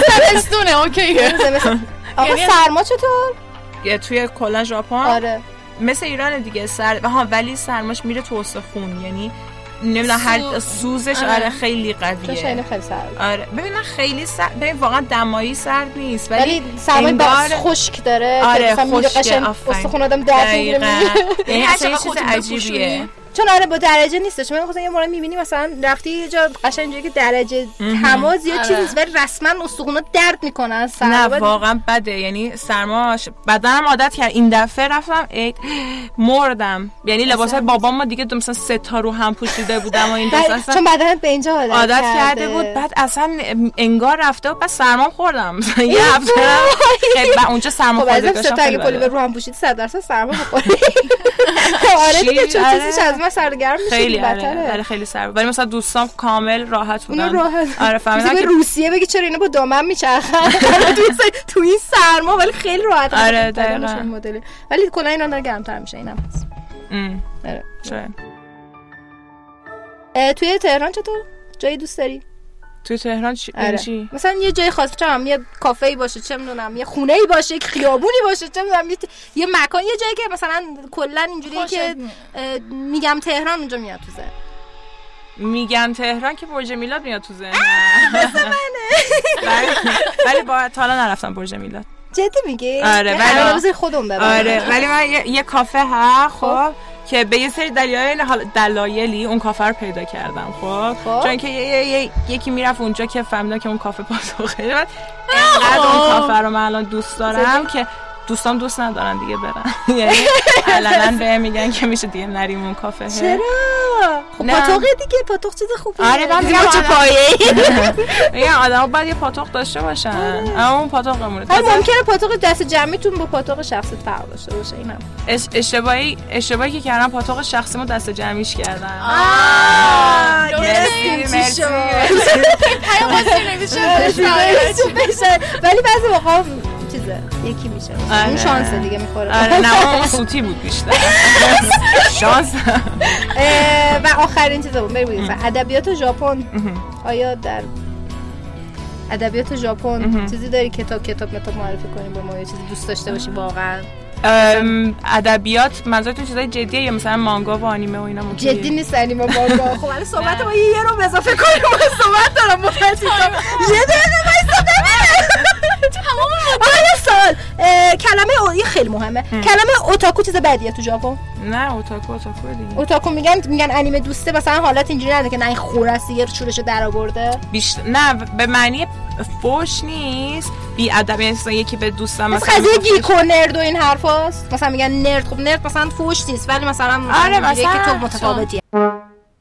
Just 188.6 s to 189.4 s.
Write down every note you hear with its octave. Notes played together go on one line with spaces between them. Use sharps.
G#3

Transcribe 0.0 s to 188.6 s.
زمستونه اوکیه آقا یعنی- سرما چطور؟ یه توی کلا ژاپن؟ آره. مثل ایران دیگه سر ها ولی سرماش میره تو استخون یعنی نمی‌دونم هر سوزش آره. خیلی چون قویه شاید خیلی سرد. آره. ببین من خیلی سرد ببین واقعا دمایی سرد نیست ولی ولی سرمایه انگار- خشک داره آره، قشنگ آفرین. استخون آدم درد می‌گیره. یعنی اصلا چیز عجیبیه. چون آره با درجه نیستش. من مثلا یه مورد می‌بینی مثلا رفتی یه جا قشنگ اینجوری که درجه تماس یا چیزی نیست ولی رسما استخونا درد می‌کنن نه سرما بعد- واقعا بده. یعنی سرماش بدنم عادت کرد. این دفعه رفتم عید مردم. یعنی لباس بابام ما دیگه مثلا سه تا رو هم پوشیده بودم و این اصلا چون بدنت به اینجا عادت, عادت کرده. بود. بعد اصلا انگار رفته بود. بعد سرمام خوردم. یه هفته و اونجا سرما خب خورده داشتم ستا خیلی اگه پلی به. رو هم پوشید 100 درصد سرما بخوری آره دیگه؟ چون آره. چیزیش از من سرگرم میشه خیلی آره خیلی سر ولی مثلا دوستان کامل راحت بودن. راحت. آره به که روسیه بگی چرا اینا با دامن میچرخن؟ تو این سرما ولی خیلی راحت آره، دقیقاً. مدلی. ولی کلا اینا داره گرمتر میشه اینم هست. آره. توی تهران چطور؟ جایی دوست داری؟ توی تهران چی؟ آره. یعنی چی؟ مثلا یه جای خاص چه یه کافه ای باشه چه می‌دونم یه خونه ای باشه یک خیابونی باشه چه می‌دونم یه, یه مکان یه جایی که مثلا کلا اینجوریه که اه، میگم تهران اونجا میاد تو ذهن میگن تهران که برج میلاد میاد تو ذهنم ولی ولی با تا حالا نرفتم برج میلاد جدی میگی؟ آره، ولی- خودم ببرم آره ولی من یه, یه کافه ها خب. که به یه سری دلایل دلایلی اون کافه رو پیدا کردم خب. خب. چون که یه- یه- یه- یکی می‌رفت اونجا که فهمیدم که اون کافه پاسخه بعد انقدر اون کافه رو من الان دوست دارم که دوستام دوست ندارن دیگه برن. یعنی علنا به میگن که میشه دیگه نریم اون کافه. چرا؟ خب نه. پاتوقه دیگه پاتوق چیز خوبیه. آره من دیگه میگم چه آدم- پایه میگن آدم باید یه پاتوق داشته باشن. اما اون پاتوقمونه. حالا تازه ممکنه پاتوق دست جمعیتون با پاتوق شخصی فرق داشته باشه اینم اش- اشتباهی اشتباهی که کردم پاتوق شخصیمو دست جمعیش کردم مرسی. مرسی ولی بعضی موقع چیزه؟ یکی میشه. آره. اون شانس دیگه می‌خوره. آره نه اون سوتی بود بیشتر. شانس. و آخرین چیزمون بریم بگیم. مثلا ادبیات ژاپن. آیا در ادبیات ژاپن چیزی داری کتاب کتاب متاب معرفی کنیم با ما یه چیزی دوست داشته باشی واقعا؟ ادبیات منظورتون چیزای جدیه یا مثلا مانگا و آنیمه و اینا ممکنه؟ جدی نیست انیمه مانگا. خب الان صحبت ما یه رو اضافه کنیم. من صحبت دارم. متوجه یه دقیقه وایسا تمام آقا یه سال اه، کلمه او این خیلی مهمه. کلمه اوتاکو چیز بدیه تو ژاپن؟ نه اوتاکو اوتاکو دیگه. اوتاکو میگن میگن انیمه دوسته مثلا حالت اینجوری نده که نه این خورست دیگه شورشو در آورده. بیشتر نه به معنی فوش نیست. بی ادب یعنی مثلا یکی به دوستم مثلا قضیه میگفتش- گیک و نرد و این حرفاست مثلا میگن nerd خب nerd مثلا فوش نیست ولی مثلا آره، مثلا تو متفاوتی